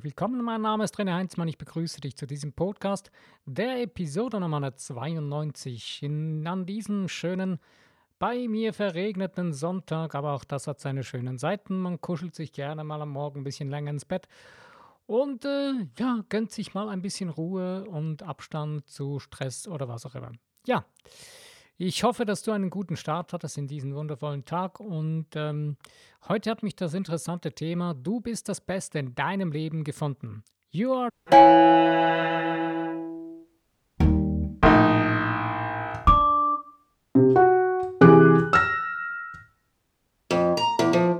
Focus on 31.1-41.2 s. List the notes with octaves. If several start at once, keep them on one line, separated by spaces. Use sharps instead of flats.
E3 E4 C#5 F5 G#5
D#2 G3
A#1 A2 D#4
D4 D6
C3
F#4
C3 E3 G#4 D6 F#6
E6 F6 A#6
F2
A#5
E2
F3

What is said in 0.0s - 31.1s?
willkommen. Mein Name ist René Heinzmann. Ich begrüße dich zu diesem Podcast, der Episode Nummer 92. In, an diesem schönen, bei mir verregneten Sonntag, aber auch das hat seine schönen Seiten. Man kuschelt sich gerne mal am Morgen ein bisschen länger ins Bett und äh, ja, gönnt sich mal ein bisschen Ruhe und Abstand zu Stress oder was auch immer. Ja. Ich hoffe, dass du einen guten Start hattest in diesen wundervollen Tag. Und ähm, heute hat mich das interessante Thema Du bist das Beste in deinem Leben gefunden. You are